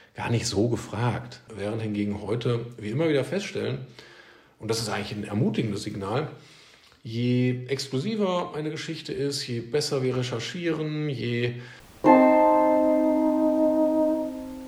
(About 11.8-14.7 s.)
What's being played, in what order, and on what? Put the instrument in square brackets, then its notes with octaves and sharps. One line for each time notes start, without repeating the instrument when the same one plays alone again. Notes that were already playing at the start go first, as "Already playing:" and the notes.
[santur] C4 C5 A5 [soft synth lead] D#4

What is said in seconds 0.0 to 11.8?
gar nicht so gefragt. Während hingegen heute wir immer wieder feststellen, und das ist eigentlich ein ermutigendes Signal. Je exklusiver eine Geschichte ist, je besser wir recherchieren, je